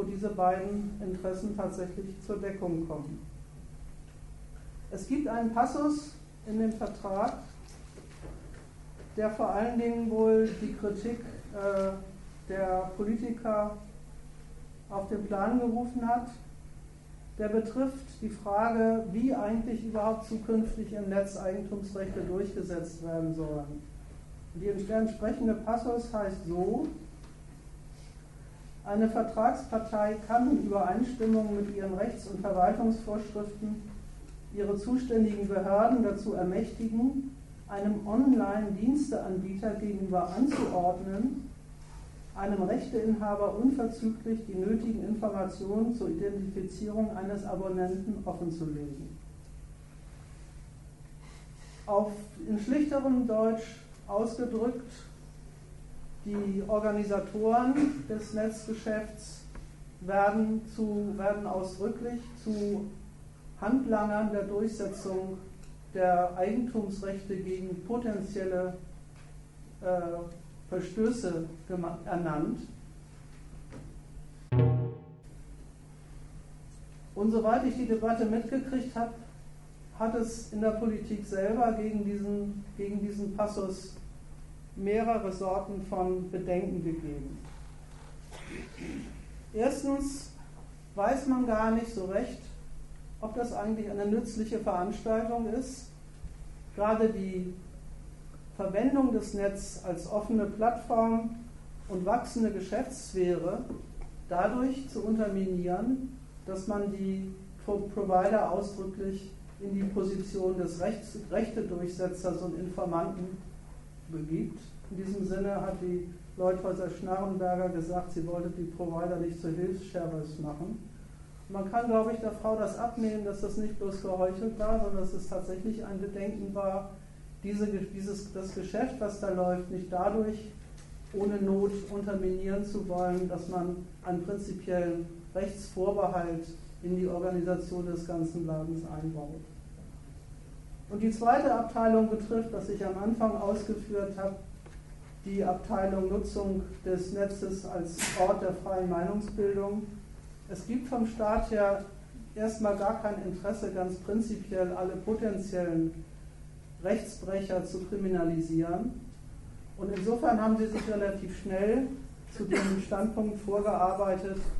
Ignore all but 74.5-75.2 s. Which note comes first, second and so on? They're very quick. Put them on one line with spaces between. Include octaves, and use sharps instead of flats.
B2 F2 D#3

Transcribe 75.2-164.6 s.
Und soweit ich die Debatte mitgekriegt habe, hat es in der Politik selber gegen diesen, gegen diesen Passus mehrere Sorten von Bedenken gegeben. Erstens weiß man gar nicht so recht, ob das eigentlich eine nützliche Veranstaltung ist. Gerade die Verwendung des Netzes als offene Plattform und wachsende Geschäftssphäre dadurch zu unterminieren, dass man die Provider ausdrücklich in die Position des Rechts, Rechtedurchsetzers und Informanten begibt. In diesem Sinne hat die Leuthäuser Schnarrenberger gesagt, sie wollte die Provider nicht zu Hilfsservice machen. Man kann, glaube ich, der Frau das abnehmen, dass das nicht bloß geheuchelt war, sondern dass es tatsächlich ein Bedenken war, diese, dieses, das Geschäft, was da läuft, nicht dadurch ohne Not unterminieren zu wollen, dass man einen prinzipiellen Rechtsvorbehalt in die Organisation des ganzen Ladens einbaut. Und die zweite Abteilung betrifft, was ich am Anfang ausgeführt habe, die Abteilung Nutzung des Netzes als Ort der freien Meinungsbildung. Es gibt vom Staat her erstmal gar kein Interesse, ganz prinzipiell alle potenziellen Rechtsbrecher zu kriminalisieren. Und insofern haben sie sich relativ schnell zu dem Standpunkt vorgearbeitet,